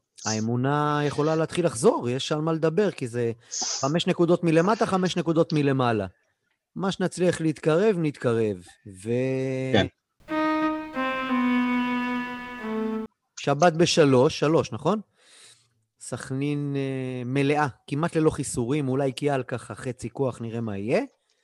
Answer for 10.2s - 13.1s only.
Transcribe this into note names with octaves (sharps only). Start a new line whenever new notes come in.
D#4
C4
B3
A3